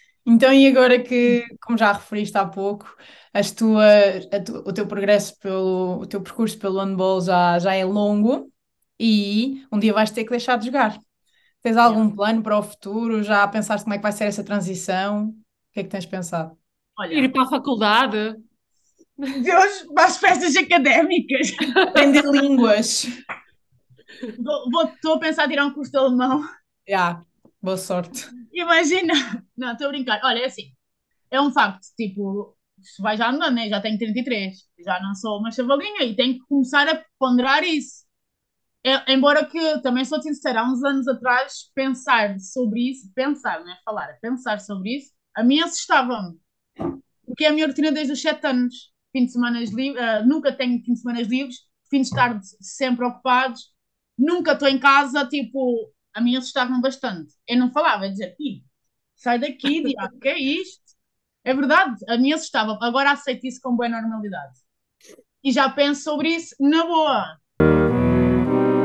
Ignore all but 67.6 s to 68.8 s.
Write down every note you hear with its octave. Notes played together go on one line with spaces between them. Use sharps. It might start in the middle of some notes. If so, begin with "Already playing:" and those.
Already playing: D#2 D#3 G3
E2 B2 F#3 B3
B2 G3 C4 D#4